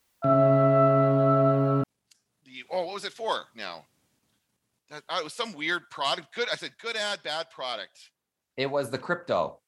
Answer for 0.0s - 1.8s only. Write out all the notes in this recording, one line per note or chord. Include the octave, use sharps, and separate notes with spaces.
C#3 E5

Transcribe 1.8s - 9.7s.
the oh what was it for now? That uh, it was some weird product. Good I said good ad, bad product. It was the crypto.